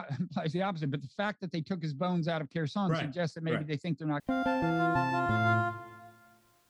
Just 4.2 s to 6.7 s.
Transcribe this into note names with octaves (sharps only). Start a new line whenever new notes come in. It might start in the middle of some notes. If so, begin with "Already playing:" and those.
C4 F5
C4 A5
E3 F5
F4
C3 A5
F4
A2 F5
F4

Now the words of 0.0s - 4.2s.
implies the opposite. But the fact that they took his bones out of Kherson right. suggests that maybe right. they think they're not right.